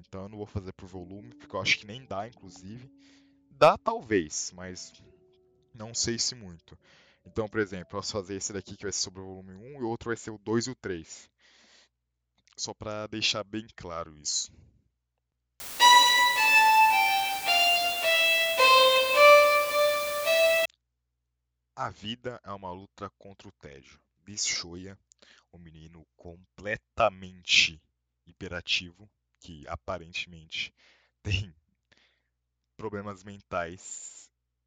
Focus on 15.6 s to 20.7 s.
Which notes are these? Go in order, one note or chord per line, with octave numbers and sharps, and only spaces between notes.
B5
A5
G5
F5
E5
C5
D5
D5
E5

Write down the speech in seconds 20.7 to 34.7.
A vida é uma luta contra o tédio. Diz Shoya, um menino completamente hiperativo, que aparentemente tem problemas mentais